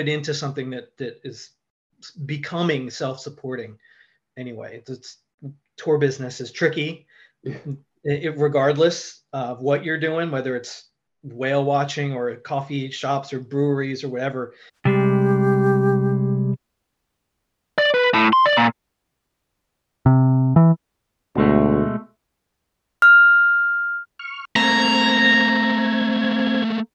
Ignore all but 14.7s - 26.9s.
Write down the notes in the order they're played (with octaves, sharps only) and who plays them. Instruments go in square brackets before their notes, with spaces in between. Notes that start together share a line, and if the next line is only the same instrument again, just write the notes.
[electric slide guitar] C3 G3 G#3 [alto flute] G4
[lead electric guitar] D5
B4
A2
C6
D5
A#2
[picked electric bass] C3
E3
[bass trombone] D2 [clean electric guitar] B2 G#3 A3
[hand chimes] F6
[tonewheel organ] C#6 F6
[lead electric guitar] A3 A#3 [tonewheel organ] C4 G#6 [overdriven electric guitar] A#5